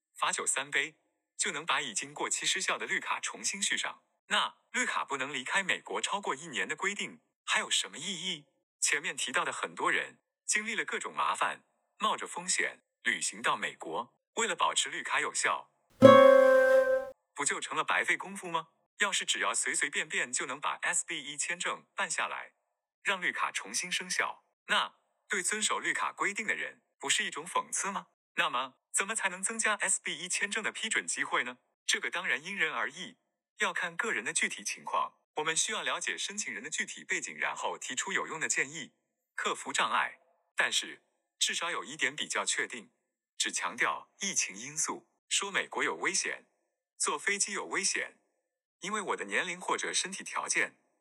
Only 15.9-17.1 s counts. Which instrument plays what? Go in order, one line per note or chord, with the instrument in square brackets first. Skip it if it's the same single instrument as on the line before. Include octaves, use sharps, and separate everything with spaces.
[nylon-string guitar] C4 C#5 [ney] C5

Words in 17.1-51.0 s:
不就成了白费功夫吗？要是只要随随便便就能把 SB 一签证办下来，让绿卡重新生效，那对遵守绿卡规定的人不是一种讽刺吗？那么。怎么才能增加 SB 一签证的批准机会呢？这个当然因人而异，要看个人的具体情况。我们需要了解申请人的具体背景，然后提出有用的建议，克服障碍。但是至少有一点比较确定，只强调疫情因素，说美国有危险，坐飞机有危险，因为我的年龄或者身体条件，